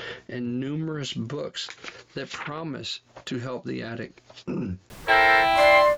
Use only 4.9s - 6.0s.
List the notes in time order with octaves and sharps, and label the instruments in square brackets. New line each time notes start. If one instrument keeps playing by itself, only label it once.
[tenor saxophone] E4 [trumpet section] A4 A#4 C5 [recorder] G5
[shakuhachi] D5 [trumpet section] C6